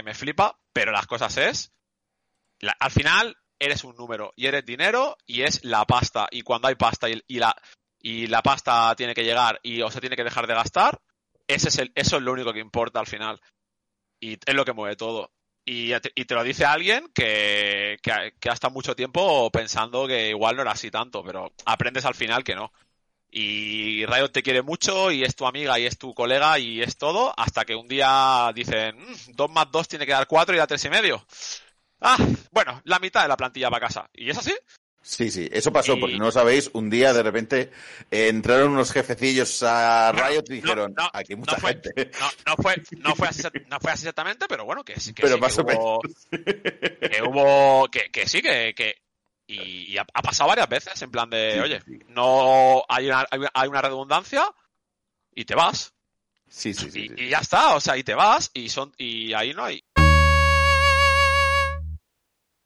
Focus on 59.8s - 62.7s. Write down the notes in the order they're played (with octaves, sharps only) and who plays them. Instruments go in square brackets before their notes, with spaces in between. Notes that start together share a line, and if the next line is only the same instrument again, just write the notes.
[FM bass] D#2 [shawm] C#5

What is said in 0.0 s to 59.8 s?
me flipa, pero las cosas es la- al final eres un número y eres dinero y es la pasta. Y cuando hay pasta y, y la, y la pasta tiene que llegar y o se tiene que dejar de gastar, ese es el, eso es lo único que importa al final. Y es lo que mueve todo. Y, te- lo dice alguien que, que, que ha estado mucho tiempo pensando que igual no era así tanto, pero aprendes al final que no. Y Riot te quiere mucho y es tu amiga y es tu colega y es todo, hasta que un día dicen, "Mm, dos más dos tiene que dar cuatro y da tres y medio. Ah, bueno, la mitad de la plantilla para casa. ¿Y es así? Sí, sí, eso pasó, Y- porque no lo sabéis, un día de repente eh, entraron unos jefecillos a Riot y dijeron, no, no, aquí hay mucha no fue, gente. No, no fue, no fue así, no fue así exactamente, pero bueno, que sí, que Pero sí, más que o hubo, que hubo, que, que sí, que, que, Y, y ha, ha pasado varias veces, en plan de, Sí, oye, sí. no hay una, hay una- redundancia y te vas. Sí, sí, sí. Y, y ya está, o sea, y te vas y son y ahí no hay.